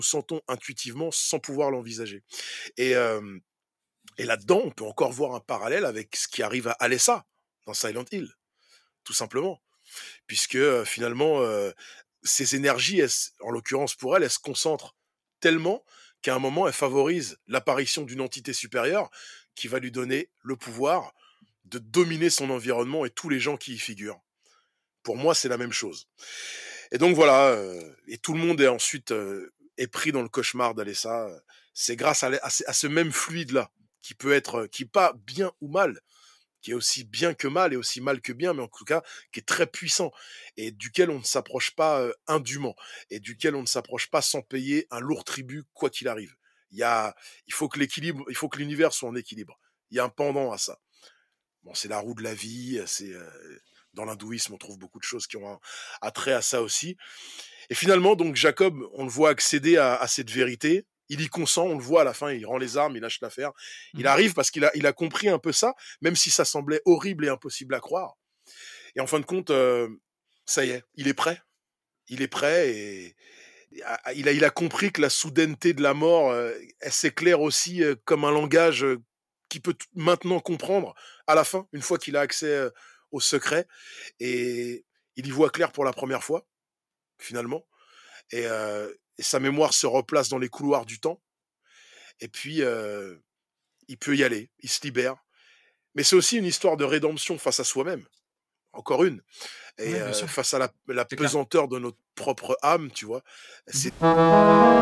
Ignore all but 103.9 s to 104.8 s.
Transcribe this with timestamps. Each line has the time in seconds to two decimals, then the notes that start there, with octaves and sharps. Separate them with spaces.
104.02 E3
104.16 E3
104.31 G#3
104.46 E3
104.60 A#3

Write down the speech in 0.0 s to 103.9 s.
sentons intuitivement sans pouvoir l'envisager. Et, euh, et là-dedans, on peut encore voir un parallèle avec ce qui arrive à Alessa, Silent Hill, tout simplement. Puisque finalement, ces énergies, en l'occurrence pour elle, elles se concentrent tellement qu'à un moment, elle favorise l'apparition d'une entité supérieure qui va lui donner le pouvoir de dominer son environnement et tous les gens qui y figurent. Pour moi, c'est la même chose. Et donc voilà, et tout le monde est ensuite pris dans le cauchemar d'Alessa. C'est grâce à, à, ce même fluide-là qui peut être, qui pas bien ou mal, qui est aussi bien que mal et aussi mal que bien, mais en tout cas qui est très puissant et duquel on ne s'approche pas indûment et duquel on ne s'approche pas sans payer un lourd tribut quoi qu'il arrive. Il y a, il faut que l'équilibre, il faut que l'univers soit en équilibre. Il y a un pendant à ça. Bon, c'est la roue de la vie. C'est dans l'hindouisme, on trouve beaucoup de choses qui ont un trait à ça aussi. Et finalement, donc Jacob, on le voit accéder à cette vérité il y consent, on le voit à la fin, il rend les armes, il lâche l'affaire. Il mmh. arrive parce qu'il a, il a compris un peu ça, même si ça semblait horrible et impossible à croire. Et en fin de compte, euh, ça y est, il est prêt. Il est prêt et il a, il a compris que la soudaineté de la mort, euh, elle s'éclaire aussi euh, comme un langage qu'il peut maintenant comprendre à la fin, une fois qu'il a accès au secret. Et il y voit clair pour la première fois, finalement. Et, et sa mémoire se replace dans les couloirs du temps. Et puis, il peut y aller, il se libère. Mais c'est aussi une histoire de rédemption face à soi-même. Encore une. Et face à la, pesanteur de notre propre âme, tu vois. C'est